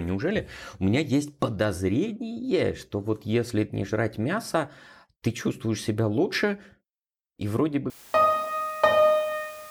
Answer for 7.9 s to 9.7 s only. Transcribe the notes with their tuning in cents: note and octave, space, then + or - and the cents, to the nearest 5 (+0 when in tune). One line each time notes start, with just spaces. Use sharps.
D#5 +0
D#5 -20